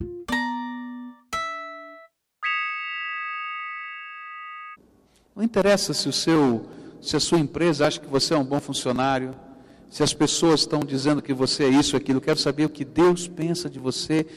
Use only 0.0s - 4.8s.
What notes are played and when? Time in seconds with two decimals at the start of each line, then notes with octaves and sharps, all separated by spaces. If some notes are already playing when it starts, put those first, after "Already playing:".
0.01 F4
0.28 B3 D5 A#5
1.33 D4 E5
2.43 D#6 G#6 B6 C#7 E7 F7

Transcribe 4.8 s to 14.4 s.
Não interessa se o seu, se a sua empresa acha que você é um bom funcionário, se as pessoas estão dizendo que você é isso, aquilo, quero saber o que Deus pensa de você,